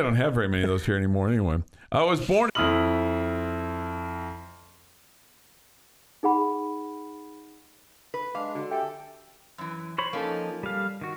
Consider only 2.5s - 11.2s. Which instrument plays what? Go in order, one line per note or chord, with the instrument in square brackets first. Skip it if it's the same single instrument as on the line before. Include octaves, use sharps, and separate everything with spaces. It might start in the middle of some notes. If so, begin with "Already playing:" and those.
[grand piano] F2 E4 B5 D#6 F6 F#7
[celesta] D#4 G#4 F#5 B5
[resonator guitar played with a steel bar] B4
[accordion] G#3 D4 [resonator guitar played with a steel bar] F5 [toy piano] D6
[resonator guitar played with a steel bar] D3 [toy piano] F#4
[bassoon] G4 [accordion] A4 [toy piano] E5 G#5
[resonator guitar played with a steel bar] F#2 E3
[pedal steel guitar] C5 C#5 B5
[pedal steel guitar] F3 D#4 [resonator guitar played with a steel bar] A#3 C#4 A4
[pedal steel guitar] G3 F5
D#3 F#4